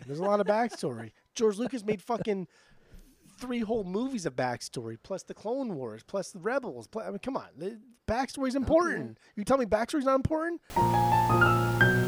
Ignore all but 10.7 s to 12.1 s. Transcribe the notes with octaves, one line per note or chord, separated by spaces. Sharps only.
A#2 F3 A#5
G#5
A5
A#2 F3 D#6
F6
E6
B2 F#3 G6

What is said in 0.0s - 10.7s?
There's a lot of backstory. George Lucas made fucking three whole movies of backstory, plus the Clone Wars, plus the Rebels. Plus, I mean, come on, the backstory's important. You tell me backstory's not important?